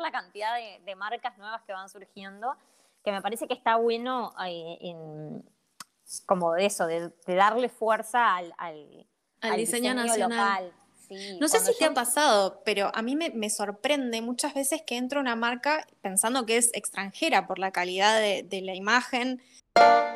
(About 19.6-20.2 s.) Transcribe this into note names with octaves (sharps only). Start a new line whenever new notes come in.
A#3 D4 F5